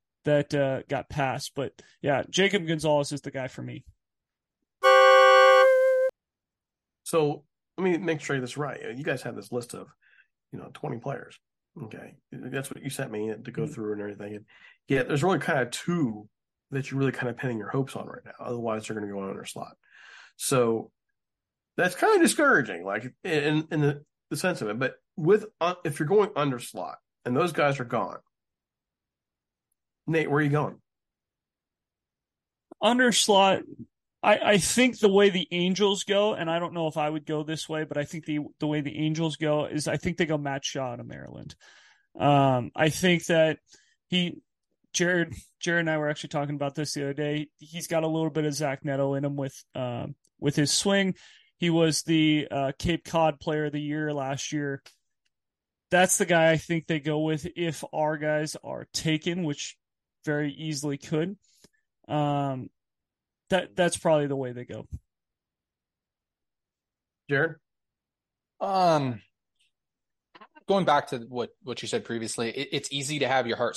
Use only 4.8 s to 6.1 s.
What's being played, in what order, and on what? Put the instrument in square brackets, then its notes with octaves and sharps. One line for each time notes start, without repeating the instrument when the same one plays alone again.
[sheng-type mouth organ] G4 C#6 F#6 [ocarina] C5